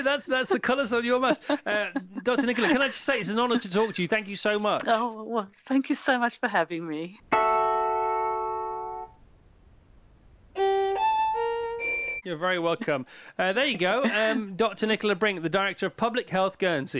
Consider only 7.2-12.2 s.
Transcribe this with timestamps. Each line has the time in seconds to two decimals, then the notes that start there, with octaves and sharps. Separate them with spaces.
7.33 F#4 A4 E5
10.57 G4
10.98 A5
11.35 A#4
11.80 D7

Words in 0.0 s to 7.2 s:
That's that's the colours on your mask, uh, Dr. Nicola. Can I just say it's an honour to talk to you. Thank you so much. Oh well, thank you so much for having me.